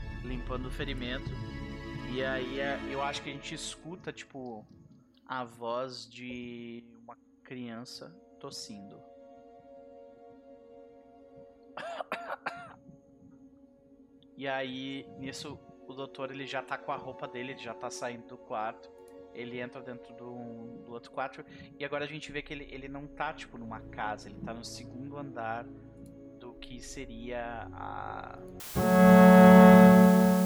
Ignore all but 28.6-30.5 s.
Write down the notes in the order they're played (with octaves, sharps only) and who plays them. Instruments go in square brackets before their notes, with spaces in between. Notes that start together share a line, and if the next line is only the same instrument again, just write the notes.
[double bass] F#3 A3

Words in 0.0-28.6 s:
limpando o ferimento. E aí é, eu acho que a gente escuta, tipo, a voz de uma criança tossindo. E aí, nisso, o doutor ele já tá com a roupa dele, ele já tá saindo do quarto. Ele entra dentro do, do outro quarto. E agora a gente vê que ele, ele não tá, tipo, numa casa, ele tá no segundo andar do que seria a,